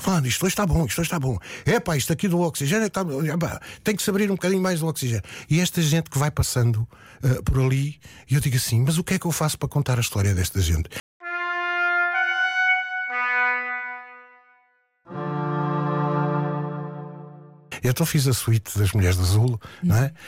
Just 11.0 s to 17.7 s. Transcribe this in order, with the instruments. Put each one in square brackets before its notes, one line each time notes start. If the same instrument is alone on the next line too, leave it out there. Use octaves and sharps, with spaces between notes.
[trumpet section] F4
F#5
B3
[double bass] D3 F3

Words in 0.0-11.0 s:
falando, isto hoje está bom, isto hoje está bom. Epá, isto aqui do oxigênio está. Epá, tem que se abrir um bocadinho mais do oxigênio. E esta gente que vai passando ah, por ali, e eu digo assim: mas o que é que eu faço para contar a história desta gente?